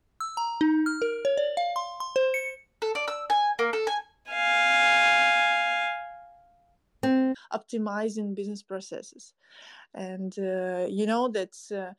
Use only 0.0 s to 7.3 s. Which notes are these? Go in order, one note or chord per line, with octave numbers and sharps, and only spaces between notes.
E6
A#5
D#4
F6
A#4
C#5
D5
F5
C6
C6
C5
C#7
A4
D5
E6
G#5
A#3
A4
G#5
F5 G#5
C4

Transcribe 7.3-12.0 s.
optimizing business processes. And uh, you know that